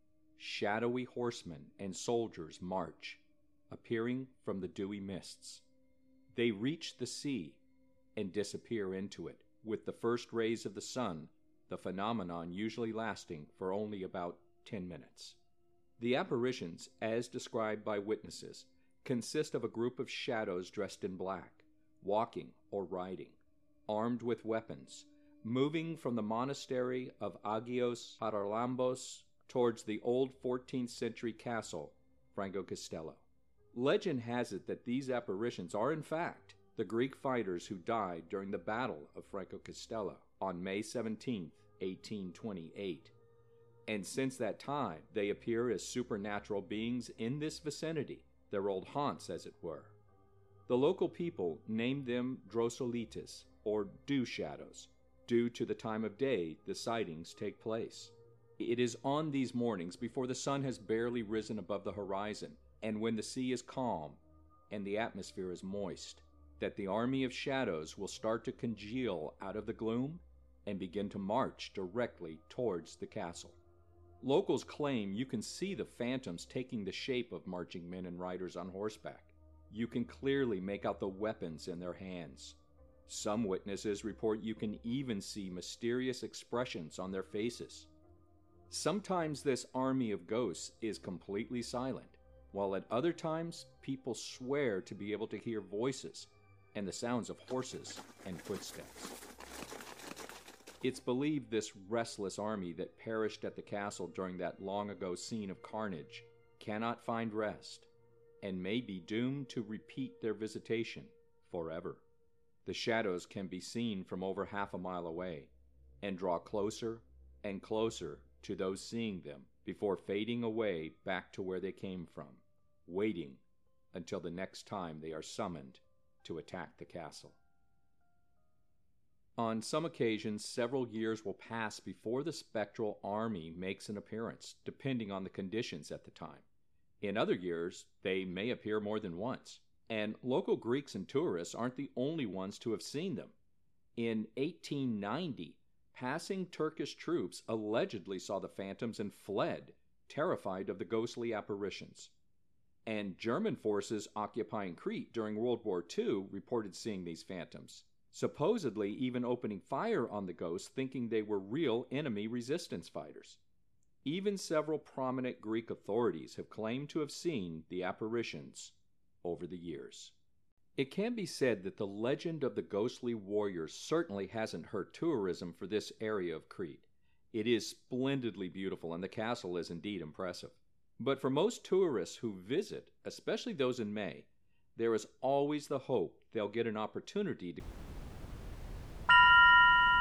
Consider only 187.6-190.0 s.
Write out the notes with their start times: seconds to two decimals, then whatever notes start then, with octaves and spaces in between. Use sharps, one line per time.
189.09 B5 F6 A#6 F7 F#7